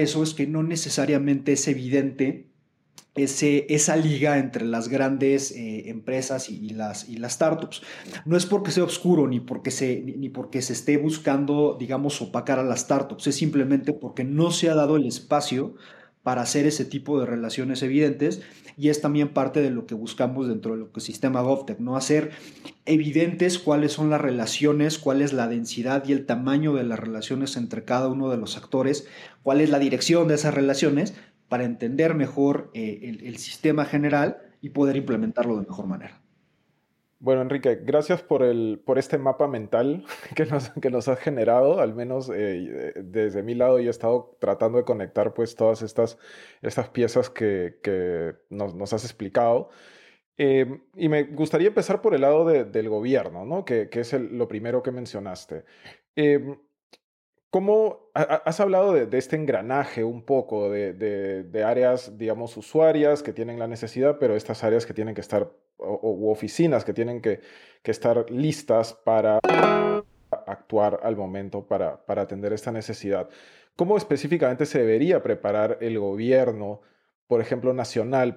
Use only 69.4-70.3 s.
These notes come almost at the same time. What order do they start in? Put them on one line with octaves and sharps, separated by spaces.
F#4 E3 E4 A#3 G#3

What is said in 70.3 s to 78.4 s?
actuar al momento, para, para, atender esta necesidad? ¿Cómo específicamente se debería preparar el gobierno, por ejemplo, nacional,